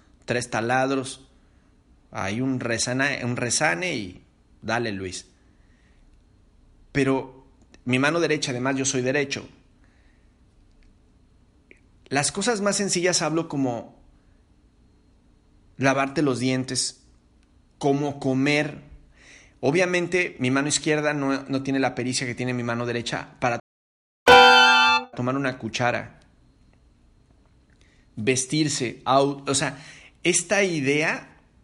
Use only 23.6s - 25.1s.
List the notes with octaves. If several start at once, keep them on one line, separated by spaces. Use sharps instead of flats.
B3 B4 G5 A5 D6 F6 G6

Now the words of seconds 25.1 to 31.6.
tomar una cuchara. Vestirse, o sea, esta idea